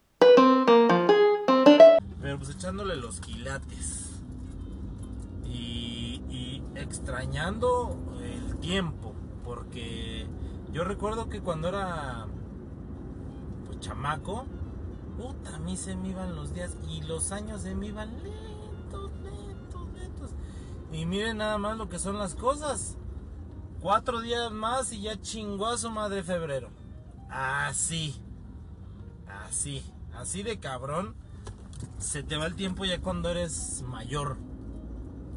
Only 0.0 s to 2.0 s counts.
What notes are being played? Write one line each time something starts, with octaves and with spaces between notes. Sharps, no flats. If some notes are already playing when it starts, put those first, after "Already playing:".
B4
C4
A#3
F3
G#4
C4
D4
E5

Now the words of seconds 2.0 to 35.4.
pero pues echándole los quilates. Y, y extrañando el tiempo, porque yo recuerdo que cuando era pues chamaco, puta, a mí se me iban los días y los años se me iban. Y miren nada más lo que son las cosas. Cuatro días más y ya chingó a su madre febrero. Así. Así. Así de cabrón. Se te va el tiempo ya cuando eres mayor.